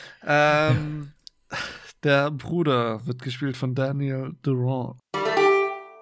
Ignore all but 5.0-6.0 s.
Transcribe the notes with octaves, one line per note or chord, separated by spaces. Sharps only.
G3
A3
G4